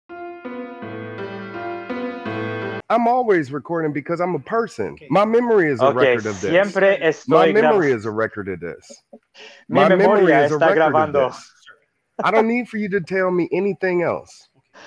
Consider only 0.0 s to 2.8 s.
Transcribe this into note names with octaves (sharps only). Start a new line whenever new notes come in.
F4
B3
A2
G3
F4
B3
A2
G3